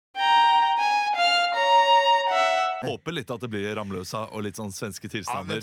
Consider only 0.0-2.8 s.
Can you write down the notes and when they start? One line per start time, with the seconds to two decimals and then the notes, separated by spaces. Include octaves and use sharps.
0.16 G5 A#5
0.79 G#5
1.16 F5 F6
1.54 C#5 A#5
2.29 E5 F#5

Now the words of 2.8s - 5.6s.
håper litt at det blir Ramløsa og litt sånn svenske Ja, vet tilstander.